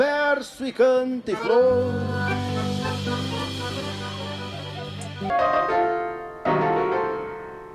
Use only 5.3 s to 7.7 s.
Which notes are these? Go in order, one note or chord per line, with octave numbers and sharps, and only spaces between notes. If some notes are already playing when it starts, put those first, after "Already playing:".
Already playing: C#5 F5
C5 D#5
C5 D#5
F4 A4
C2 C3 D#3 F#3 D#4 F#4
F4 A4
F#4 A#4
A4 C5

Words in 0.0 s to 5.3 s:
verso e cante flor.